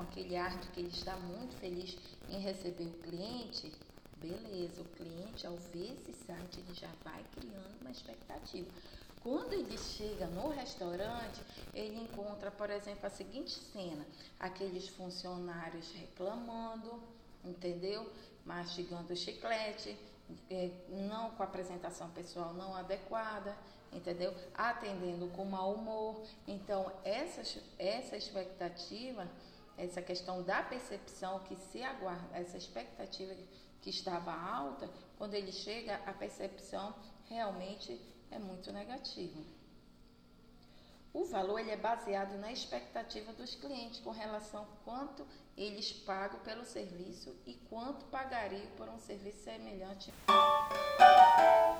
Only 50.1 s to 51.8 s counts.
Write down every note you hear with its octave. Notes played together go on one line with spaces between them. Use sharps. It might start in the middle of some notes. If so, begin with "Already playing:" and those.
D5 A5 C#6 D6
C#5 D5
D5 F#5 G5 D#6
F#5 A#5
E4 A4 G5